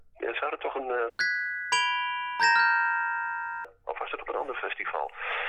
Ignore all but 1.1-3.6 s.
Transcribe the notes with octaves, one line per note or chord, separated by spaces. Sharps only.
F#6 G#6 B6
B5 G#6 D7 F7 G7
A#5 G6 G#6 A#6 E7
F6 G6